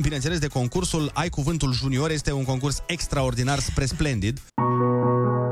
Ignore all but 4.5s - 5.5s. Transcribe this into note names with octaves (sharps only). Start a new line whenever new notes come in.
B2 A#5 C#6
B3
B2
G#3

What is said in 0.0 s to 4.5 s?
bineînțeles, de concursul Ai Cuvântul Junior. Este un concurs extraordinar spre splendid.